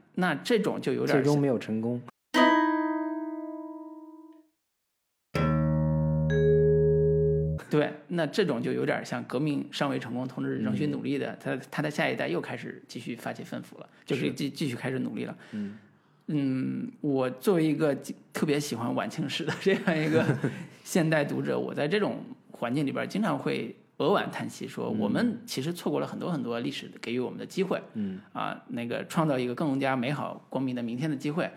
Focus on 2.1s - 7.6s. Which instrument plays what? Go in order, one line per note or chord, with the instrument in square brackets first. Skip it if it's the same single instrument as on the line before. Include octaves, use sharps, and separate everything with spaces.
[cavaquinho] D#4 E4 D#5
[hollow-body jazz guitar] D#2
[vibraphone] G#4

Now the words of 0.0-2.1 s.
那这种就有点最终没有成功。